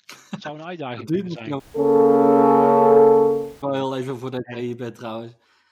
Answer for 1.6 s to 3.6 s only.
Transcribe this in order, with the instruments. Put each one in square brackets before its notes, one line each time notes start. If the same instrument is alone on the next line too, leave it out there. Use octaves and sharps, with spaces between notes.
[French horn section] C#3 A#3 C#4 A4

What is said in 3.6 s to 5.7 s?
nog wel heel even voordat je hier bent trouwens.